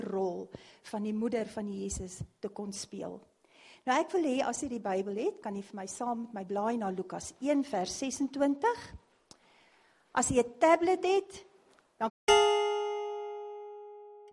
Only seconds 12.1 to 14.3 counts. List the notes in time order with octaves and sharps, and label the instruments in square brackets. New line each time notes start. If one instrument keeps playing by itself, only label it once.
[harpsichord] G#4 F5 A5